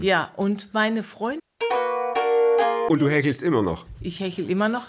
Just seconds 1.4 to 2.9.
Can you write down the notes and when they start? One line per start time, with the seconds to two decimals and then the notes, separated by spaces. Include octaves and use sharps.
1.61 A#4
1.70 A#3 D4 F#4 B4
2.15 A#3 D4 F#4 A#4
2.58 A#3 D4 F4 G#4